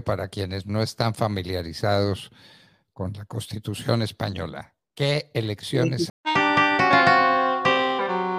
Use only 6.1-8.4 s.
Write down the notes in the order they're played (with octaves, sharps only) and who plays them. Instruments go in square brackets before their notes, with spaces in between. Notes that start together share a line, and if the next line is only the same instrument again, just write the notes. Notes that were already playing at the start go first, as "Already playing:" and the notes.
[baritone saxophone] D#4
[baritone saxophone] D4 [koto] G4
[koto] G4
[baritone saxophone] C#4 [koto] F#4
[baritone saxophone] C#4 [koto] F4
[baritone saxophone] C4
[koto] F#4
[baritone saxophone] C4 [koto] G4
[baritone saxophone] G3
F#3